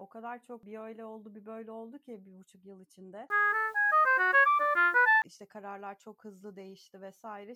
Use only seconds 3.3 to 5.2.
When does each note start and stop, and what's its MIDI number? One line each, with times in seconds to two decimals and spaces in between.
3.31 3.53 68
3.53 3.68 69
3.75 3.87 80
3.92 4.02 75
4.05 4.16 72
4.18 4.31 66
4.33 4.41 73
4.46 4.56 86
4.59 4.71 74
4.75 4.88 65
4.94 5.04 71
5.06 5.19 81